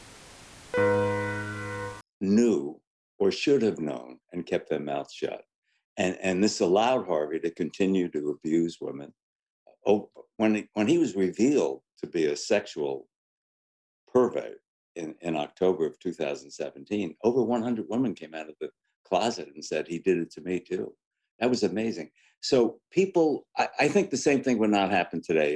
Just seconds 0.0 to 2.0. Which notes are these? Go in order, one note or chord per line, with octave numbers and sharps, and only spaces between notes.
G#2 B4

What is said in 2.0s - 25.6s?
knew or should have known and kept their mouths shut. And, and this allowed Harvey to continue to abuse women. Oh, when, he, when he was revealed to be a sexual pervert in, in October of 2017, over 100 women came out of the closet and said, he did it to me too. That was amazing. So people, I, I think the same thing would not happen today.